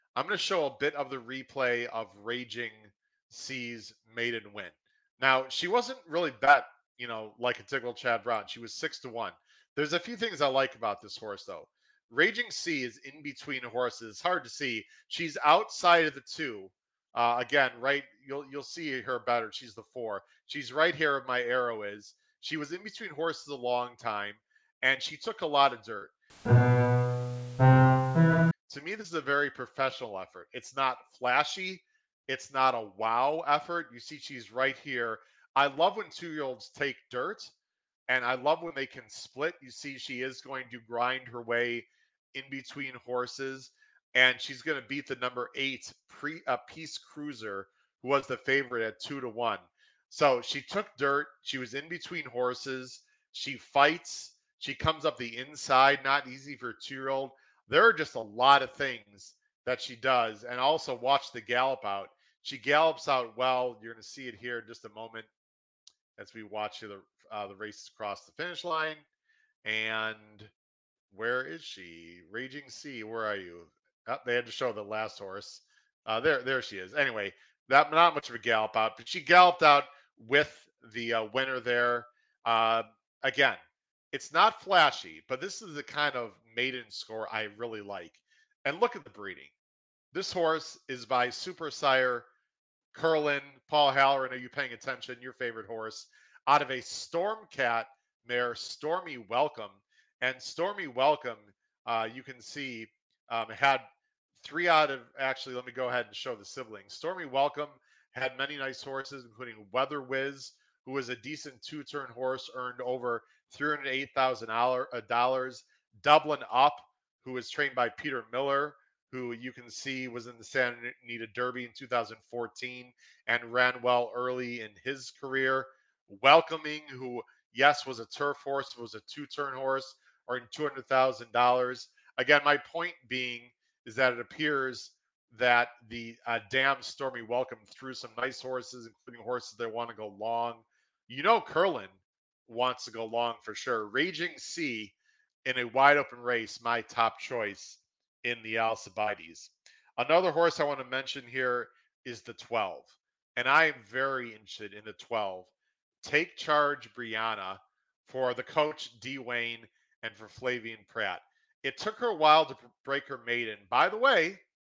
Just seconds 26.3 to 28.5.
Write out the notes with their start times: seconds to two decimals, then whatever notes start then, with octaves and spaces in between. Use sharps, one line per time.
26.45 B2
27.59 C3
28.15 E3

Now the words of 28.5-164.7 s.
To me, this is a very professional effort. It's not flashy. It's not a wow effort. You see, she's right here. I love when two year olds take dirt, and I love when they can split. You see, she is going to grind her way in between horses, and she's going to beat the number eight pre uh, Peace Cruiser, who was the favorite at two to one. So she took dirt. She was in between horses. She fights. She comes up the inside. Not easy for a two year old. There are just a lot of things that she does, and also watch the gallop out. She gallops out well. You're going to see it here in just a moment as we watch the uh, the races across the finish line. And where is she? Raging Sea, where are you? Oh, they had to show the last horse. Uh, there, there she is. Anyway, that not much of a gallop out, but she galloped out with the uh, winner there. Uh, again, it's not flashy, but this is the kind of maiden score I really like. And look at the breeding. This horse is by Super Sire Curlin, Paul Halloran, are you paying attention? Your favorite horse out of a Stormcat mare, Stormy Welcome. And Stormy Welcome, uh, you can see, um, had three out of actually, let me go ahead and show the siblings. Stormy Welcome had many nice horses, including Weather Whiz, who was a decent two turn horse, earned over $308,000. Uh, Dublin Up, who was trained by Peter Miller, who you can see was in the Santa Anita Derby in 2014 and ran well early in his career. Welcoming, who, yes, was a turf horse, was a two turn horse, earned $200,000. Again, my point being is that it appears that the uh, damn Stormy Welcome threw some nice horses, including horses that want to go long. You know, Curlin wants to go long for sure. Raging Sea in a wide open race, my top choice in the Alcibiades. Another horse I want to mention here is the 12. And I am very interested in the 12. Take charge, Brianna, for the coach, D. Wayne, and for Flavien Prat. It took her a while to break her maiden. By the way,